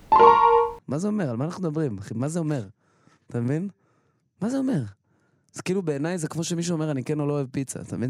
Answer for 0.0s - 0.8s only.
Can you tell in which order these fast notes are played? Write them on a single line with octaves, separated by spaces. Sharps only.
A5 C6 A#4 C#6 A#5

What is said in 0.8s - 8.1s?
מה זה אומר? על מה אנחנו מדברים, אחי? מה זה אומר? אתה מבין? מה זה אומר? אז כאילו בעיניי זה כמו שמישהו אומר, אני כן או לא אוהב פיצה, אתה מבין?